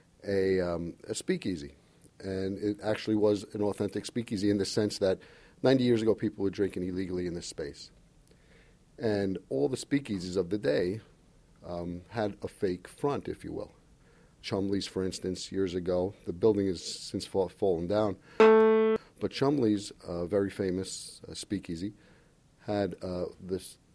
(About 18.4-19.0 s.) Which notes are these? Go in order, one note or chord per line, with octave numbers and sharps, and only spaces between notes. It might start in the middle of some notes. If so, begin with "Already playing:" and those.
Already playing: A3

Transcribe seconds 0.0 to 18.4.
a, um, a speakeasy. And it actually was an authentic speakeasy in the sense that 90 years ago people were drinking illegally in this space. And all the speakeasies of the day um, had a fake front, if you will. Chumley's, for instance, years ago, the building has since fall, fallen down,